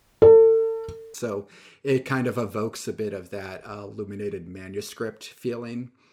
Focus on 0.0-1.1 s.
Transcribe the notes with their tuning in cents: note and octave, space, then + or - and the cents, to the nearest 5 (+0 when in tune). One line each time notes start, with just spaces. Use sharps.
A4 +35